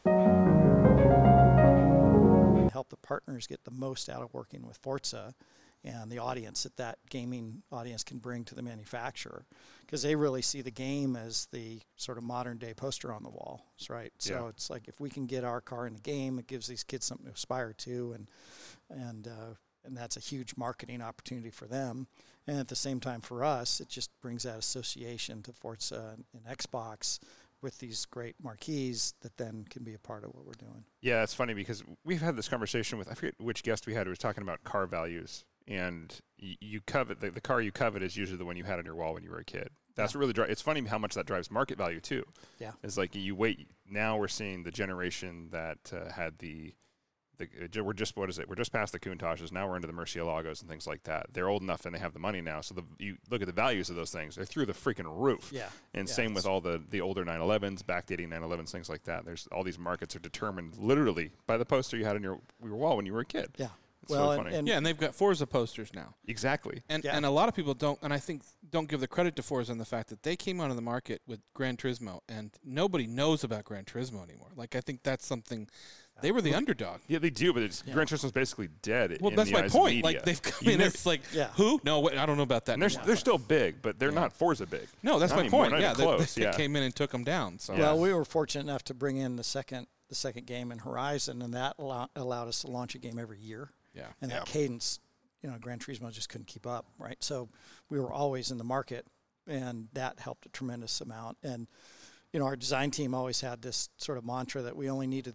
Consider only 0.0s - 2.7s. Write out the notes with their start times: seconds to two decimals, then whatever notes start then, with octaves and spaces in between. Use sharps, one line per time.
0.05 F#3 D#5
0.26 F#2
0.46 G#1
0.65 C#3
0.84 C2 C5
0.98 C#5
1.04 C3
1.11 F5
1.24 C2 F5
1.38 F5
1.45 F#3
1.57 D#5
1.63 C#4 F5
1.76 D#5
1.83 D#3
1.91 C#5
2.03 G#2 A#4
2.13 G#4
2.22 F#3 A#4
2.33 C#5
2.42 C#2